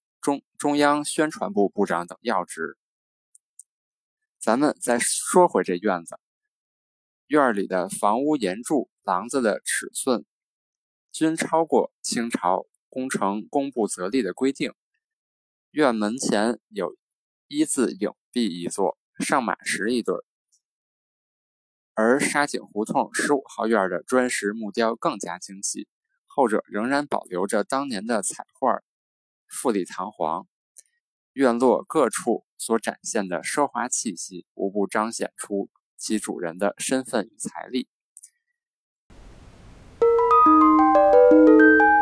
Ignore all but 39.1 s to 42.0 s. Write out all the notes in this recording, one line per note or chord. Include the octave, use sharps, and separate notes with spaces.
A#4
B5
D#6
D#4
C6
G5
D5
B4
D#4
A4
G6
G#5